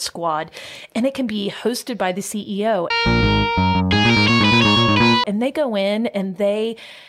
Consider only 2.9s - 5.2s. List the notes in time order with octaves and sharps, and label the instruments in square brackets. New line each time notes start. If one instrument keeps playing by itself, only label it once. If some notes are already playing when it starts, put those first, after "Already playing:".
Already playing: [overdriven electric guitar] A#4
[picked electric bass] A#1 A#2
G#1 G#2
F#2
F#2
[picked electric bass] G#2 [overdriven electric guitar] G#4
[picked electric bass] A#2 [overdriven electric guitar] A#4
[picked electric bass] G#2
[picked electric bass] A#2 [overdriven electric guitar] C#5
[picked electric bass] G#2 [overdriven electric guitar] B4
[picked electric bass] A#2
[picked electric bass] G#2 [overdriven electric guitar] C#5
[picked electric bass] A#2
G#2
[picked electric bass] A#2 [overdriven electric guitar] B4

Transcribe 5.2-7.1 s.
And they go in and they